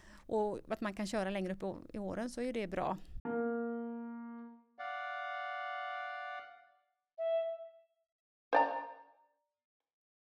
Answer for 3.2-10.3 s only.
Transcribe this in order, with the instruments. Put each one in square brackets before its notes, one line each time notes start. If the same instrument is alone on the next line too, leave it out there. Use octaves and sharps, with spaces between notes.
[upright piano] A#3
[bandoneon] D5 F5 F#5
[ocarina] E5
[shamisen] C5 D5 A#5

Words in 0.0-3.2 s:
och att man kan köra längre upp i åren så är det bra.